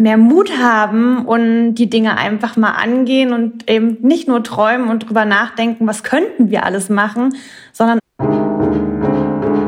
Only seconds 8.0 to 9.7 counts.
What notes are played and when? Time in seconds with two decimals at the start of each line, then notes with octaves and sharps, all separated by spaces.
8.19 D2 C3 D#3 G#3
8.60 D#2 D3 G#3
9.01 D2 D3 G#3 C4
9.42 D2 D3 G#3